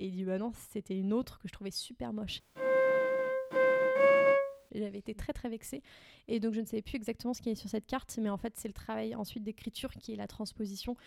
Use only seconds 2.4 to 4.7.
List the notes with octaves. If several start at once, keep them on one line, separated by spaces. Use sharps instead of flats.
C5
C5
C#5